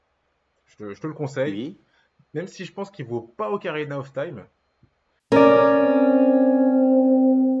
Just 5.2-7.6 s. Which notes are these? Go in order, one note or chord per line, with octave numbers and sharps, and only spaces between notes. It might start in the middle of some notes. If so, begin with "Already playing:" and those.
C#4 A#4 D5
C4